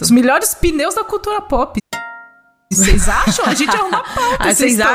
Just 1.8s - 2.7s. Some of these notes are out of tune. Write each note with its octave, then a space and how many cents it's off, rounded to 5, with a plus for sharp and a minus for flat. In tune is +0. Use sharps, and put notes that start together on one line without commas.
F5 +0 A#5 +0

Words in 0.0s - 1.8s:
Os melhores pneus da cultura pop.